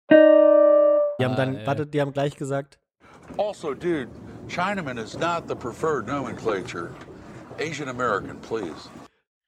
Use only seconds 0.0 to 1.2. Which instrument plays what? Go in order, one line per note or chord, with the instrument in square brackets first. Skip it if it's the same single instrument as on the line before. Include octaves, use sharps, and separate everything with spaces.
[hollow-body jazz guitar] D#4 [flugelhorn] D5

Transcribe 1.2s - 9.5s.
Die haben dann, äh, warte, die haben gleich gesagt, Also, dude, Chinaman is not the preferred nomenclature. Asian American, please.